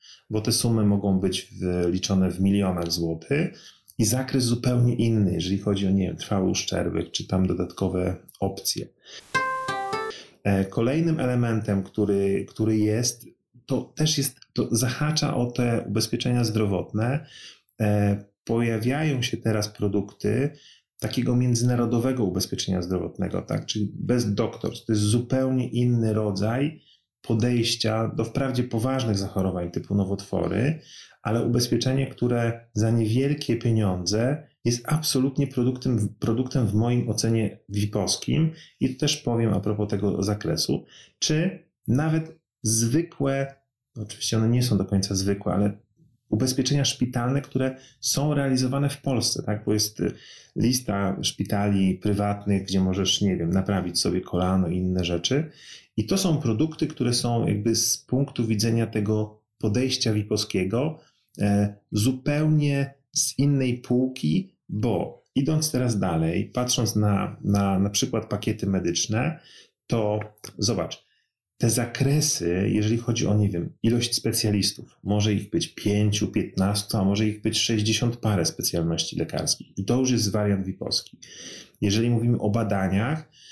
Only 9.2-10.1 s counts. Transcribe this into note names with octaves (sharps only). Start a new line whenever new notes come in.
C5
G4
A4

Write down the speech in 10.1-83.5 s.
E, kolejnym elementem, który, który jest, to też jest, to zahacza o te ubezpieczenia zdrowotne. E, pojawiają się teraz produkty, takiego międzynarodowego ubezpieczenia zdrowotnego, tak? Czyli bez doktorstw. To jest zupełnie inny rodzaj podejścia do wprawdzie poważnych zachorowań typu nowotwory, ale ubezpieczenie, które za niewielkie pieniądze jest absolutnie produktem, produktem w moim ocenie VIP-owskim i też powiem a propos tego zakresu, czy nawet zwykłe, oczywiście one nie są do końca zwykłe, ale ubezpieczenia szpitalne, które są realizowane w Polsce, tak? Bo jest y, lista szpitali prywatnych, gdzie możesz, nie wiem, naprawić sobie kolano i inne rzeczy. I to są produkty, które są jakby z punktu widzenia tego podejścia wipowskiego e, zupełnie z innej półki, bo idąc teraz dalej, patrząc na, na, na przykład pakiety medyczne, to zobacz, te zakresy, jeżeli chodzi o, nie wiem, ilość specjalistów, może ich być 5, 15, a może ich być 60 parę specjalności lekarskich. I to już jest wariant VIP-owski. Jeżeli mówimy o badaniach,